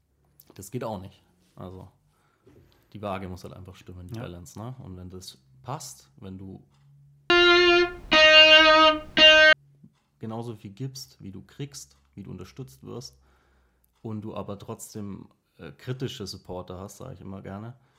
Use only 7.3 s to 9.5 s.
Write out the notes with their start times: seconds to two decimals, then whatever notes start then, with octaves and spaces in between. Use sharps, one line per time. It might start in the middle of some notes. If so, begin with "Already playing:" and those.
Already playing: F4
8.13 D#4
9.18 D#4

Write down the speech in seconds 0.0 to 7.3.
Das geht auch nicht. Also, die Waage muss halt einfach stimmen, die Ja. Balance, ne? Und wenn das passt, wenn du